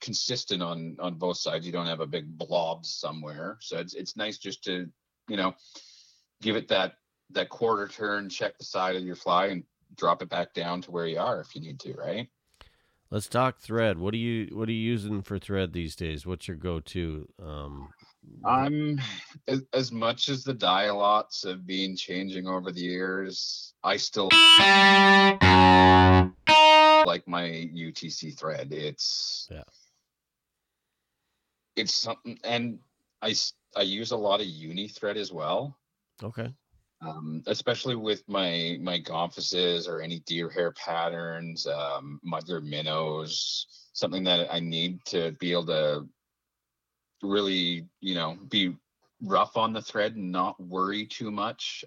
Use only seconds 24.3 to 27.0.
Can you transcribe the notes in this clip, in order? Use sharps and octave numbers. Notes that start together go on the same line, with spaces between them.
E4
G3
F#2
D#4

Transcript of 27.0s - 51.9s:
like my UTC thread. It's Yeah. It's something, and I I use a lot of uni thread as well, okay. Um, especially with my my gomphuses or any deer hair patterns, um, muddler minnows, something that I need to be able to really, you know, be rough on the thread and not worry too much.